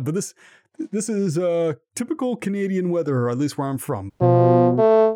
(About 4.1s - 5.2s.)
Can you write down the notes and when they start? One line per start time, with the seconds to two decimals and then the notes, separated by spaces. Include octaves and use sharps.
4.21 B2 F3
4.78 A3